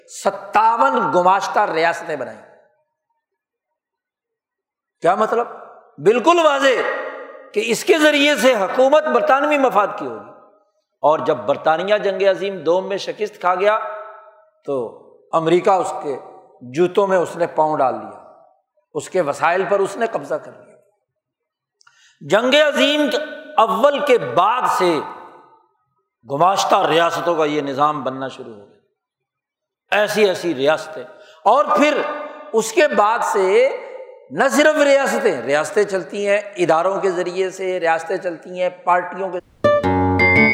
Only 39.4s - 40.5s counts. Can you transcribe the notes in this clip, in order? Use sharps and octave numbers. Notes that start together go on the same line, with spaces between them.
D5
F#2
F#2 C7
D3 A3 C#7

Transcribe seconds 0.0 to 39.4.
ستاون گماشتہ ریاستیں بنائیں۔ کیا مطلب؟ بالکل واضح۔ کہ اس کے ذریعے سے حکومت برطانوی مفاد کی ہوگی۔ اور جب برطانیہ جنگ عظیم دوم میں شکست کھا گیا، تو امریکہ اس کے جوتوں میں اس نے پاؤں ڈال دیا اس کے وسائل پر اس نے قبضہ کر لیا۔ جنگ عظیم اول کے بعد سے گماشتہ ریاستوں کا یہ نظام بننا شروع ہو گیا۔ ایسی ایسی ریاستیں۔ اور پھر اس کے بعد سے نہ صرف ریاستیں ریاستیں چلتی ہیں اداروں کے ذریعے سے، ریاستیں چلتی ہیں پارٹیوں کے